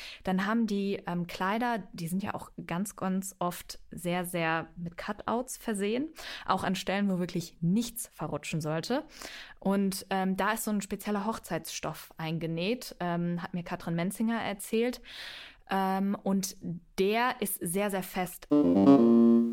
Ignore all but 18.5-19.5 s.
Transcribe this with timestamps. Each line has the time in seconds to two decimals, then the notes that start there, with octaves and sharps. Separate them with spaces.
18.51 D3
18.63 F2
18.74 G2
18.86 C#3
18.97 A#2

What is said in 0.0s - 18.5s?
Dann haben die ähm, Kleider, die sind ja auch ganz, ganz oft sehr, sehr mit Cutouts versehen, auch an Stellen, wo wirklich nichts verrutschen sollte. Und ähm, da ist so ein spezieller Hochzeitsstoff eingenäht, ähm, hat mir Katrin Menzinger erzählt. Ähm, und der ist sehr, sehr fest.